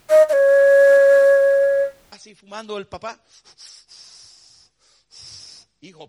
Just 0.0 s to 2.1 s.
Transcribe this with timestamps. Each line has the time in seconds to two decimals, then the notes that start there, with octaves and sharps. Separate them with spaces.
0.10 D#5
0.29 D#5
0.33 C#5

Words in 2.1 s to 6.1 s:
así fumando el papá. Hijo,